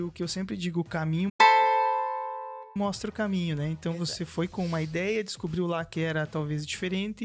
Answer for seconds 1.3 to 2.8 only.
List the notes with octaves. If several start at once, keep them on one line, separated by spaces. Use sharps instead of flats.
A4 C5 B5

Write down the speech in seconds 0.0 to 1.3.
o que eu sempre digo, o caminho